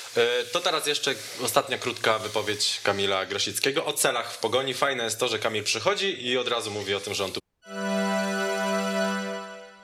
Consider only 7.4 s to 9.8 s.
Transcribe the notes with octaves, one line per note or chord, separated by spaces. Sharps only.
G3 B4 E5 F#6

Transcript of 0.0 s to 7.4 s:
E, To teraz jeszcze ostatnia krótka wypowiedź Kamila Grosickiego o celach w pogoni. Fajne jest to, że Kamil przychodzi i od razu mówi o tym, że on tu